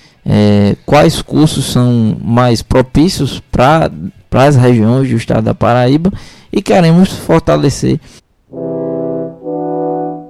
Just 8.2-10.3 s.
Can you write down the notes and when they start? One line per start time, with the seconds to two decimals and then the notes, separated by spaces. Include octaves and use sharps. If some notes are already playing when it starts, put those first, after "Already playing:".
8.49 E2 C3 E3
9.43 E3 B3 D4 F#4 B4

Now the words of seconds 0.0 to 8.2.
é, quais cursos são mais propícios para as regiões do estado da Paraíba e queremos fortalecer